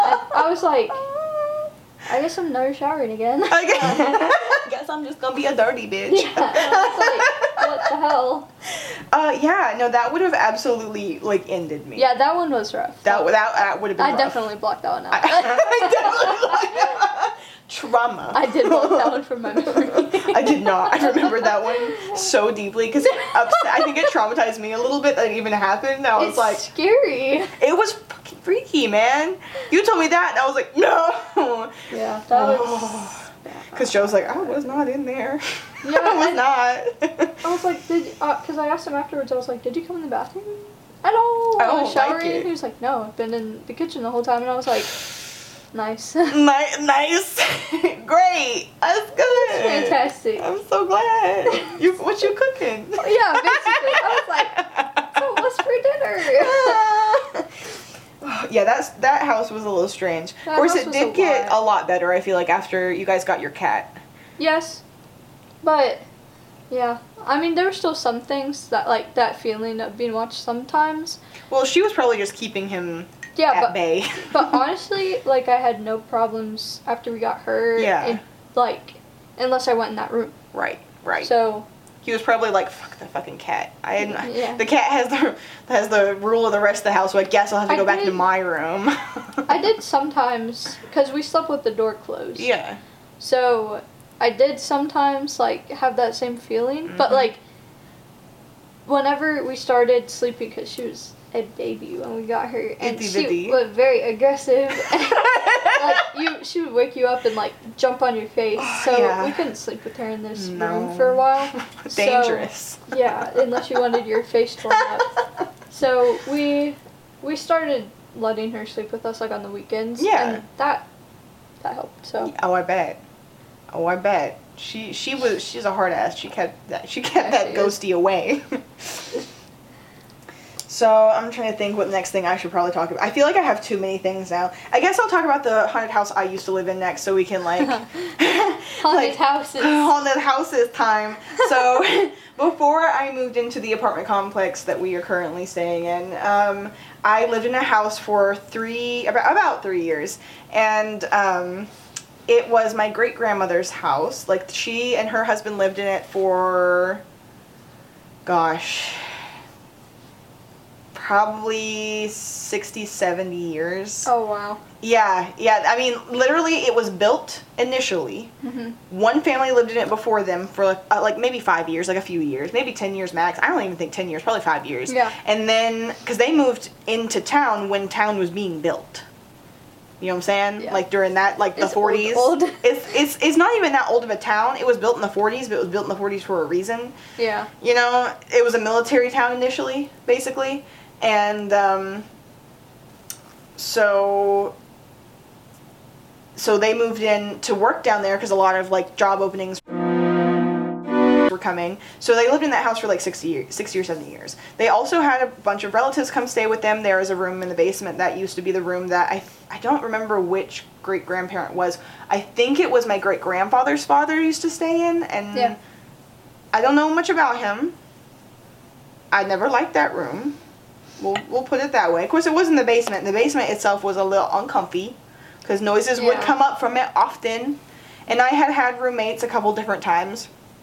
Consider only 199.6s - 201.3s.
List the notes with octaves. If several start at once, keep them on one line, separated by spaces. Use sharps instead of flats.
F3 B3 D#4
B3 D4 F#4 B4